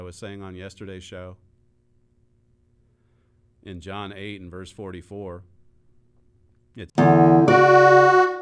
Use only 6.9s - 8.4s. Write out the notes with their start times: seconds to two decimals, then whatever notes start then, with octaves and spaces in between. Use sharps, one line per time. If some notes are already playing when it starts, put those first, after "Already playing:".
6.98 E2 D3
7.48 C#3 F#4 D5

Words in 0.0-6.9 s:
was saying on yesterday's show? In John 8 and verse 44, it